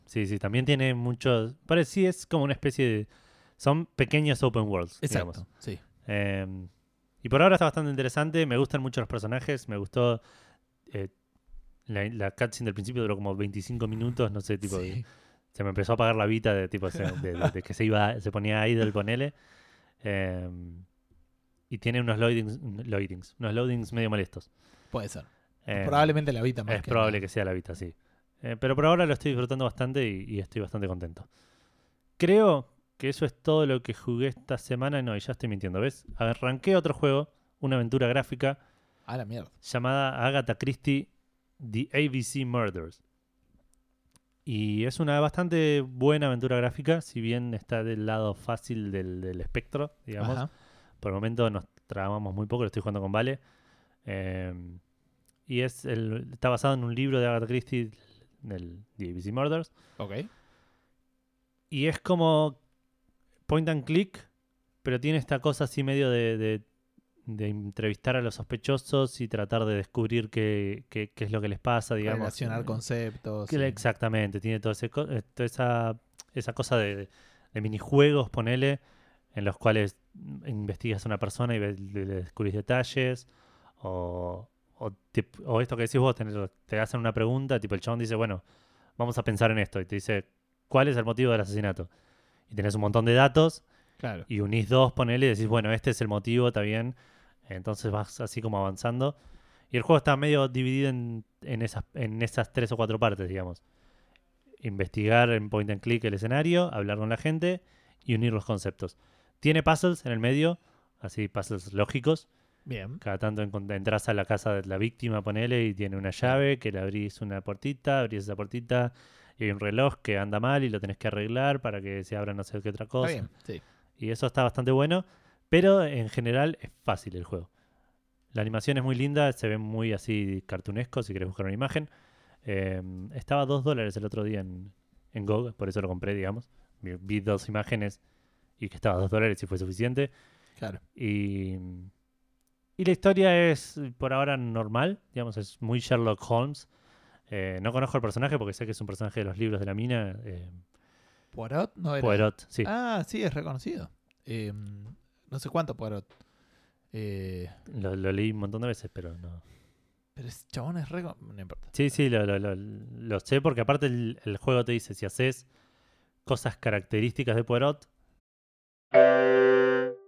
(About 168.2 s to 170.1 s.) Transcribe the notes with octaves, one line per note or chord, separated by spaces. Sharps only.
C3 G4 B4 D5 E5